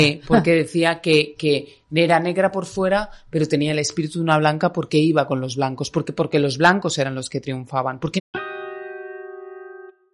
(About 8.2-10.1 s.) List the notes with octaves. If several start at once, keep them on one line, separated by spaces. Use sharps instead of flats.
F#4 G4 D#5 D#6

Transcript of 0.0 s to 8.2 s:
Sí, porque decía que, que era negra por fuera, pero tenía el espíritu de una blanca porque iba con los blancos, porque, porque los blancos eran los que triunfaban, porque